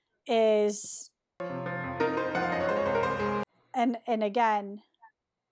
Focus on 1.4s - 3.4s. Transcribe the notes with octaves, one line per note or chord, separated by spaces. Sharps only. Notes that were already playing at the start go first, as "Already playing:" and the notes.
Already playing: F3 C#5
C3
F3
F2
D#4 A#4
D#4 C5
F3 F#5
F5
F#2 D#5
C#5
G#3 C5
C#5
C2 C5
A#4
C2 C5
G#3